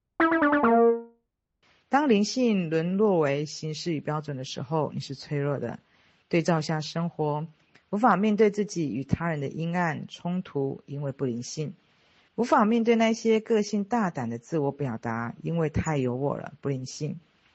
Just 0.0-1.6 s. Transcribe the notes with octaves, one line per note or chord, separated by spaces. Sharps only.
E4
E4
D4
D4
A#3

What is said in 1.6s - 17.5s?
当灵性沦落为形式与标准的时候，你是脆弱的。对照下生活，无法面对自己与他人的阴暗冲突，因为不灵性；无法面对那些个性大胆的自我表达，因为太有我了，不灵性；